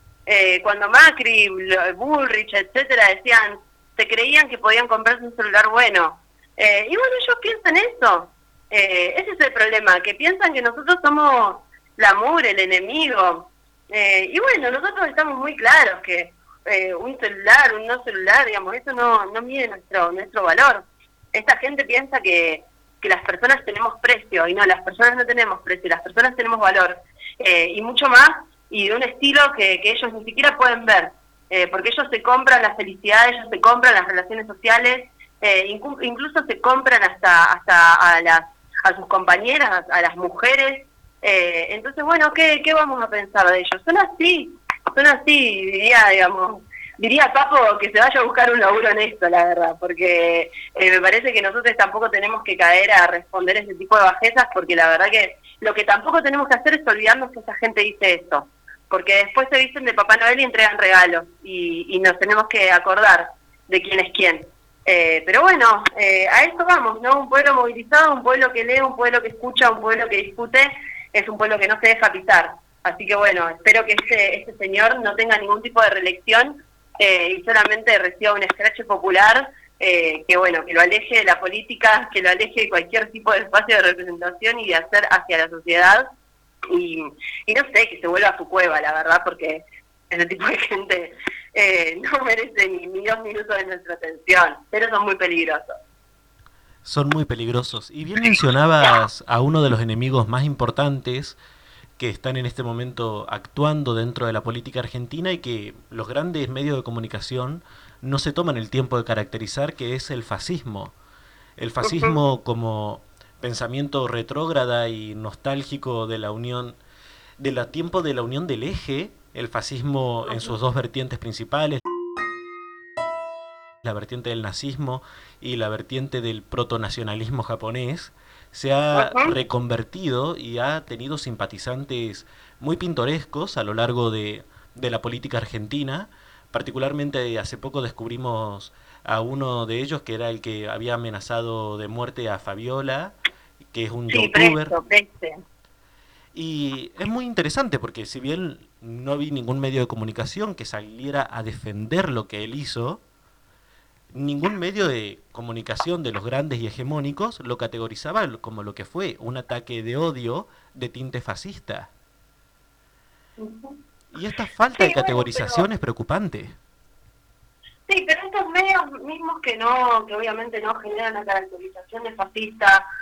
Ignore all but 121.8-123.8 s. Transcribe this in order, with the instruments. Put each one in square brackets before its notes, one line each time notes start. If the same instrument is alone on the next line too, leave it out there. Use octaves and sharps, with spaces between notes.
[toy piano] F4 C6
[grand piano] D#6 A#6 C7
E5 B5